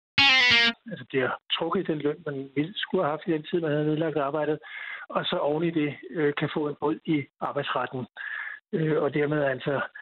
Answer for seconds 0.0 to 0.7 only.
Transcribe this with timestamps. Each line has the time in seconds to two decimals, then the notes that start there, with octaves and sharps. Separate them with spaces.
0.19 C#4
0.29 C4
0.40 B3
0.50 A#3